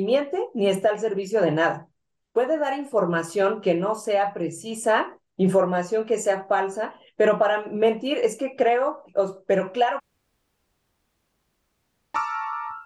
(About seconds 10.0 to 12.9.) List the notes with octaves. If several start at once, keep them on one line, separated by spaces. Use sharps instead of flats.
A5 A#5 C#6 D6 E6 F6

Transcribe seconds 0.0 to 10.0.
miente ni está al servicio de nada. Puede dar información que no sea precisa, información que sea falsa, pero para mentir es que creo, pero claro